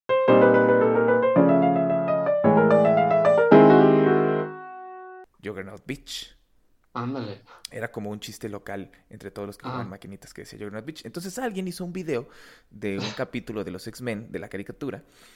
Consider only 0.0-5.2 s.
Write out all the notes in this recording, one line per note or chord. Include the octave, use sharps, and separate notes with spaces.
C5
A#2 G3 C4 D#4 C5
B4
B4
B4
A4
A#4
B4
C5
C#3 F3 A3 C#4 D5
E5
F5
E5
E5
D#5
D5
A2 E3 G#3 C#5
A#4
D5
E5
F5
E5
D5
A#4
D#3 G#3 C4 E4 G#4
F#4
G4
F#4